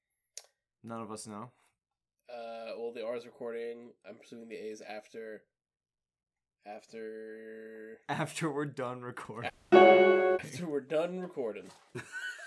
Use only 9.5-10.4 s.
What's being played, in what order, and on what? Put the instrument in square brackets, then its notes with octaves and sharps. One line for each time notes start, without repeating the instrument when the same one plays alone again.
[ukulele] F#4 G#4 C#5 F#5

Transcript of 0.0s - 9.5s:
None of us know. uh, well, the R is recording. I'm presuming the A is after. After After we're done recording.